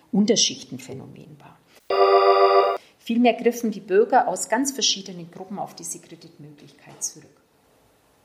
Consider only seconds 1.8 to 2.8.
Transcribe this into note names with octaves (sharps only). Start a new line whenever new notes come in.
G4 B4 D5 F5 D6 D#6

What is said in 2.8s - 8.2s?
Vielmehr griffen die Bürger aus ganz verschiedenen Gruppen auf diese Kreditmöglichkeit zurück.